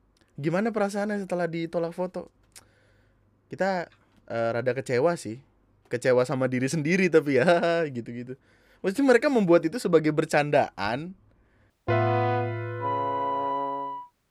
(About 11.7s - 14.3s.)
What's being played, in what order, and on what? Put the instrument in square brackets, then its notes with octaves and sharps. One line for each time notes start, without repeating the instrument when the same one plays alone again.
[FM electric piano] A2 [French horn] B3 [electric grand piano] F4 B4 E5
[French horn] C#3 [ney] B5